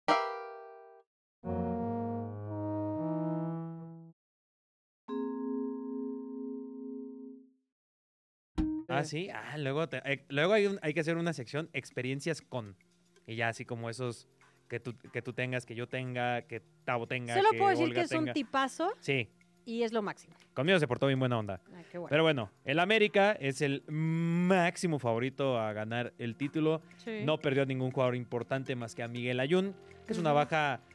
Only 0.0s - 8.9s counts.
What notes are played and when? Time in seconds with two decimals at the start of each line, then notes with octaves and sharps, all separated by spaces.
0.08 G4 A#4 B4 E5 F5
1.45 F2 F#3 A#3
1.78 G#2
2.49 D#4
2.99 E3
5.08 A#3 C4 G#4
8.58 D#4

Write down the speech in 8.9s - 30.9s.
Ah, sí. Ah, luego, te- eh, luego hay, un- hay que hacer una sección experiencias con. Y ya así como esos que tú, que tú tengas, que yo tenga, que Tavo tenga. Solo que puedo decir Olga que es un tipazo Sí, y es lo máximo. conmigo se portó bien buena onda. Ay, qué bueno. Pero bueno, el América es el máximo favorito a ganar el título. Sí. No perdió a ningún jugador importante más que a Miguel Ayun, que es una baja